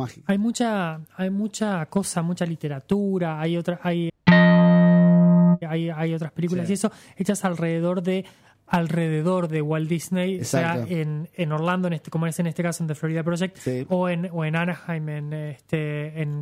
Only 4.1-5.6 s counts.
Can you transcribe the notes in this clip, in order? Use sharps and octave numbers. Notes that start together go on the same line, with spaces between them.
F3 D#5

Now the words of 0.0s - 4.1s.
mágica. hay mucha hay mucha cosa mucha literatura hay otra hay,